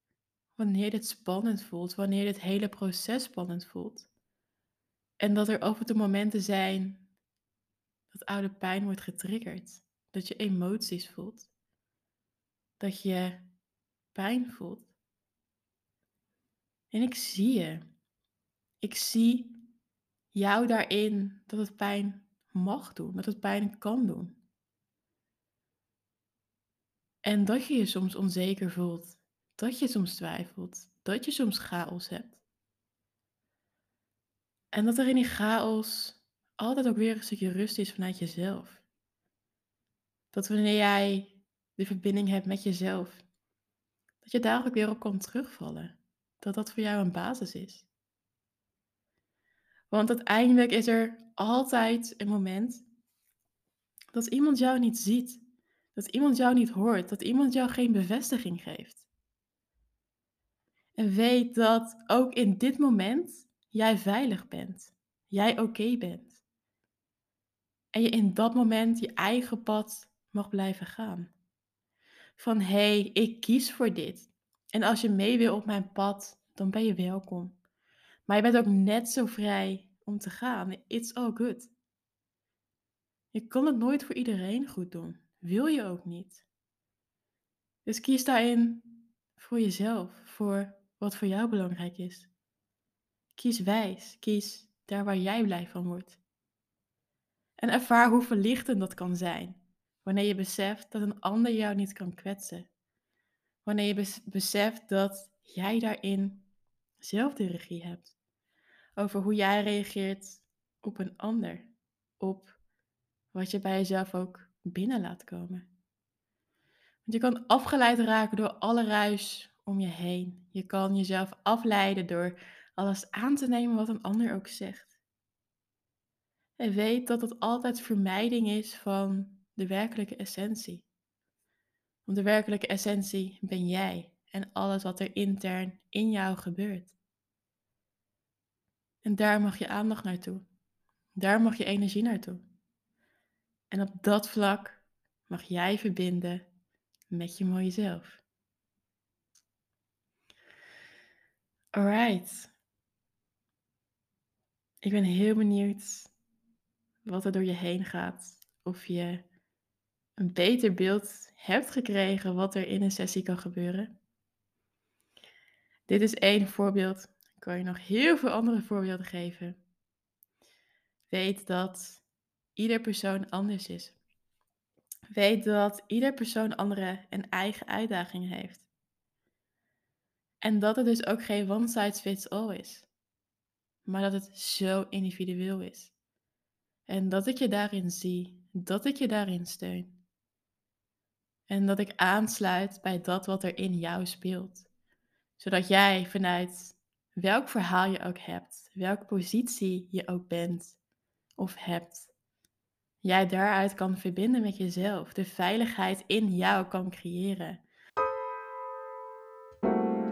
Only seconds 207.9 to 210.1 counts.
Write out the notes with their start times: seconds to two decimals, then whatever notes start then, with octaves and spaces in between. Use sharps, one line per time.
207.97 A4 C5 B5 D#6 G6
209.63 G3 A3 A#3 C4 E4 F#4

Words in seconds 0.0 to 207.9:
wanneer dit spannend voelt, wanneer dit hele proces spannend voelt. En dat er af en momenten zijn dat oude pijn wordt getriggerd, dat je emoties voelt, dat je pijn voelt. En ik zie je. Ik zie jou daarin dat het pijn mag doen, dat het pijn kan doen. En dat je je soms onzeker voelt, dat je soms twijfelt, dat je soms chaos hebt. En dat er in die chaos altijd ook weer een stukje rust is vanuit jezelf. Dat wanneer jij de verbinding hebt met jezelf, dat je daar ook weer op kan terugvallen dat dat voor jou een basis is. Want uiteindelijk is er altijd een moment dat iemand jou niet ziet, dat iemand jou niet hoort, dat iemand jou geen bevestiging geeft. En weet dat ook in dit moment jij veilig bent, jij oké bent. En je in dat moment je eigen pad mag blijven gaan. Van hé, hey, ik kies voor dit. En als je mee wil op mijn pad, dan ben je welkom. Maar je bent ook net zo vrij om te gaan. It's all good. Je kan het nooit voor iedereen goed doen. Wil je ook niet. Dus kies daarin voor jezelf, voor wat voor jou belangrijk is. Kies wijs, kies daar waar jij blij van wordt. En ervaar hoe verlichtend dat kan zijn wanneer je beseft dat een ander jou niet kan kwetsen. Wanneer je beseft dat jij daarin zelf de regie hebt. Over hoe jij reageert op een ander. Op wat je bij jezelf ook binnen laat komen. Want je kan afgeleid raken door alle ruis om je heen. Je kan jezelf afleiden door alles aan te nemen wat een ander ook zegt. En weet dat het altijd vermijding is van de werkelijke essentie. Want de werkelijke essentie ben jij en alles wat er intern in jou gebeurt. En daar mag je aandacht naartoe. Daar mag je energie naartoe. En op dat vlak mag jij verbinden met je mooie zelf. Alright. Ik ben heel benieuwd wat er door je heen gaat. Of je een beter beeld hebt gekregen wat er in een sessie kan gebeuren. Dit is één voorbeeld. Ik kan je nog heel veel andere voorbeelden geven. Weet dat ieder persoon anders is. Weet dat ieder persoon andere en eigen uitdagingen heeft. En dat het dus ook geen one size fits all is. Maar dat het zo individueel is. En dat ik je daarin zie, dat ik je daarin steun. En dat ik aansluit bij dat wat er in jou speelt zodat jij vanuit welk verhaal je ook hebt, welke positie je ook bent of hebt, jij daaruit kan verbinden met jezelf, de veiligheid in jou kan creëren.